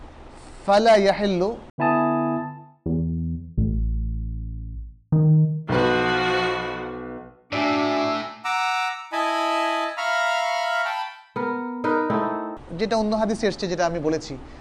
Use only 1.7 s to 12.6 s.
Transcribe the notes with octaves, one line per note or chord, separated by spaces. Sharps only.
D3 B3 E4 G#5 A5 D#6
E2
A1
D#3
B1 F3 F#4 B4
A2 D4 F#4 D5 E5 G#5 E6
F#5 A#5 D6 E6
E4 D#5 G#5 A5 B5
E5 F5 A#5 B5 C#6 F6
G5 A5 B5
B3 A#4
D#4 A#4 B4
A3 C4 D#4 E4